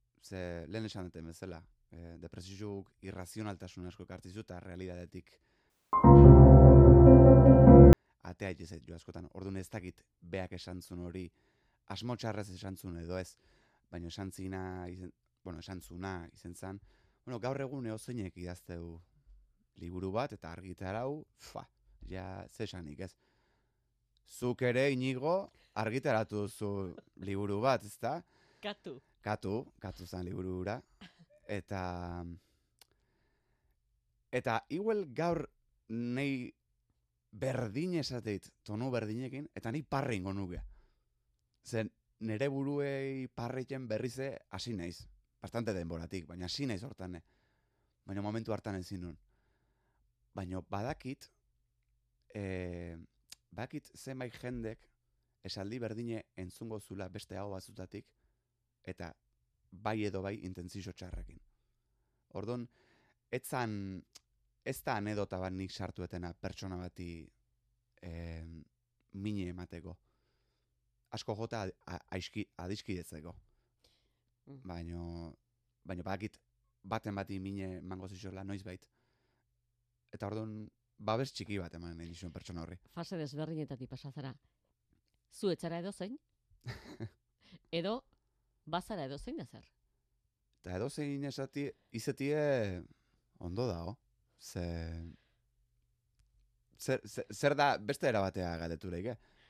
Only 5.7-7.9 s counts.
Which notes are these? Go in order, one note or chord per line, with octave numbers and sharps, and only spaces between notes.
C6
C#2 A#5
C3
C4
C4
C3
C4
C4
C4
C#2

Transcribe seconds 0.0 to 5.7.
ze lehen esan duten bezala, e, depresizuk irrazionaltasun asko kartizu eta realidadetik